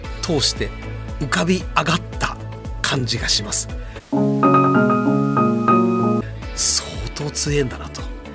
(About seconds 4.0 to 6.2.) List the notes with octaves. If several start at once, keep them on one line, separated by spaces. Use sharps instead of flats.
C#3 G#3
C#3 F#3 D#6
D#6
D#6
B2 G#3 F6
D#6
C#3 G#3
A#2 G#3 D#6
A#2 F#3 D#6
A#2 G#3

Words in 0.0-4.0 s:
通して浮かび上がった感じがします。